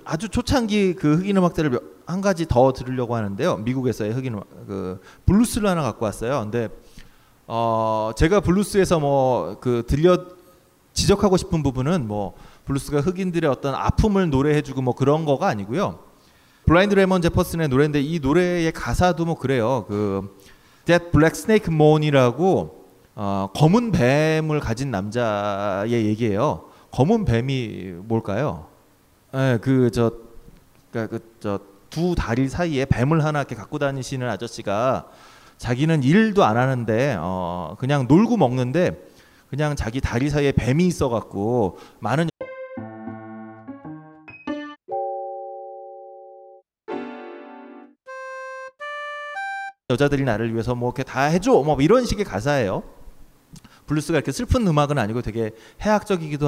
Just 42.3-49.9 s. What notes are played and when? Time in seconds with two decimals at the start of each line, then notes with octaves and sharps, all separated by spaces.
42.41 C5
42.77 A2
43.07 A2
43.68 C#4
43.85 D#3
44.28 D#7
44.47 D4
44.88 F#4 A4 C#5 G5
46.88 B3 C#4 D4 F4 G4 A4
48.07 C5
48.80 D5
49.35 G5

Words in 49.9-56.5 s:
여자들이 나를 위해서 뭐 이렇게 다 해줘 뭐 이런 식의 가사예요. 블루스가 이렇게 슬픈 음악은 아니고 되게 해학적이기도